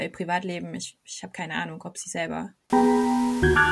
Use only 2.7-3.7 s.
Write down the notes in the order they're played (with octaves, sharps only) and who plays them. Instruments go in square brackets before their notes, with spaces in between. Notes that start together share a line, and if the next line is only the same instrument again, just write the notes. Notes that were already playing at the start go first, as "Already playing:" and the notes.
[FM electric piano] B3 G#4 G5 A#5 B5
D#2 D#3 F#4 G6 G#6
A5 D6 F6 F#6 G#6 A6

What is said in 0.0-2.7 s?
ihr Privatleben. Ich, ich habe keine Ahnung, ob sie selber